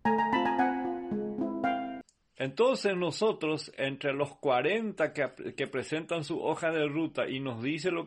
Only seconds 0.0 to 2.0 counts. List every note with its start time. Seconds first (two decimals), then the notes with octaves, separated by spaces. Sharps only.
0.05 A3 G#5 A#5
0.18 G#5 A#5
0.33 C4 F4 A5 B5
0.45 G#5 A#5
0.59 C4 F#5 G#5
0.85 F4
1.11 G#3
1.38 C4 E4
1.64 C4 F5 G5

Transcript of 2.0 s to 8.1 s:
entonces nosotros, entre los 40 que, presentan su hoja de ruta y nos dice lo